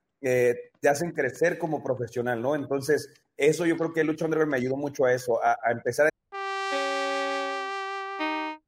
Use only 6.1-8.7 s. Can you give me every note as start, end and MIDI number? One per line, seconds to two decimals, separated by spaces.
6.34 8.48 67
6.72 7.69 61
8.20 8.51 63